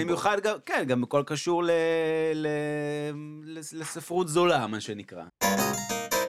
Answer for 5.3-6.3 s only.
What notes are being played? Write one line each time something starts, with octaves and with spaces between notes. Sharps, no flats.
G2 A#3 F4 A#4 B4 C#5
C#2 C#4 F#4 D#5 A#5 D#6
F5 A#5
A#3 D#4
D#4 E4 A#4 C5 D5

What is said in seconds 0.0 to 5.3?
במיוחד גם, כן, גם הכל קשור ל, ל, לס- לספרות זולה, מה שנקרא.